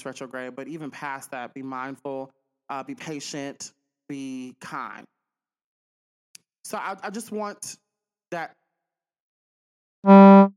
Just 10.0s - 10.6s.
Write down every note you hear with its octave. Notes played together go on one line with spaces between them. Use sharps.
G3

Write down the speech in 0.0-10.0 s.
retrograde, but even past that, be mindful, uh, be patient, be kind. So I, I just want that.